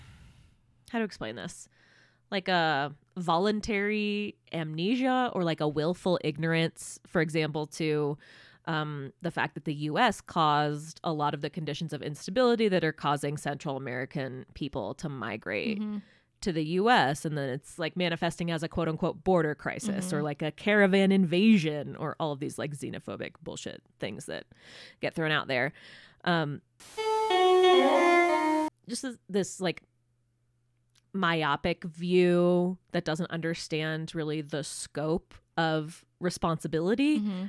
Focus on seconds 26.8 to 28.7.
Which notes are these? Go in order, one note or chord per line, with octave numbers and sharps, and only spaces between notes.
A4
F#4
F#4
C4
C#4
D#4
F4
D#4